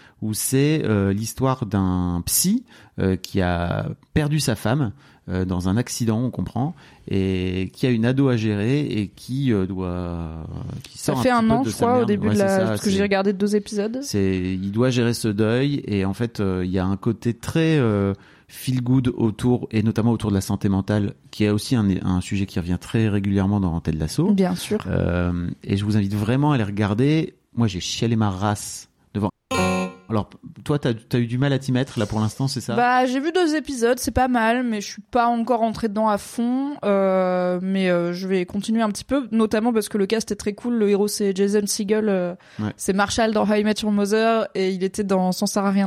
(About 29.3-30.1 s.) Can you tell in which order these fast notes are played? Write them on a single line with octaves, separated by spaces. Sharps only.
C4 A#4 F#3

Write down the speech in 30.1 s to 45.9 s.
alors toi t'as as eu du mal à t'y mettre là pour l'instant c'est ça? Bah, j'ai vu deux épisodes, c'est pas mal, mais je suis pas encore rentrée dedans à fond. Euh, mais euh, je vais continuer un petit peu, notamment parce que le cast est très cool. Le héros c'est Jason Segel, euh, Ouais. c'est Marshall dans How I Met Your Mother, et il était dans Sans Sarah rien